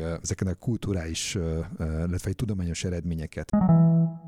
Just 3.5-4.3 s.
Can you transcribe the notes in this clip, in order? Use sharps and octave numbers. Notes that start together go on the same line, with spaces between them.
G#3
F#3
E3